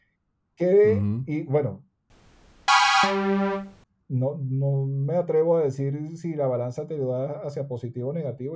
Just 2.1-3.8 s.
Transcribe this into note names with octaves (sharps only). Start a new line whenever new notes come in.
G5 G#5 B5 C#6 D#6 F6
G3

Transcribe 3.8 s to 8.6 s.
no, no, me atrevo a decir si la balanza te da hacia positivo o negativo,